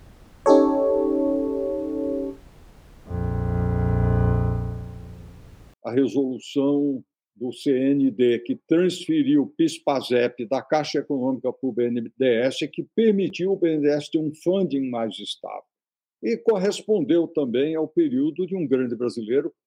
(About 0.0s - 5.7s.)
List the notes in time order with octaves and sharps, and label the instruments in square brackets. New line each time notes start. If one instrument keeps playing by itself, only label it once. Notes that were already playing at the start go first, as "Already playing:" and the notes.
[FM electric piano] C#4 D#4 G4 A4 C#5
[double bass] A#1 F2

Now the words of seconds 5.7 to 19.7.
a resolução do CND, que transferiu o PIS-PASEP da Caixa Econômica para o BNDES, que permitiu o BNDES ter um funding mais estável. E correspondeu também ao período de um grande brasileiro,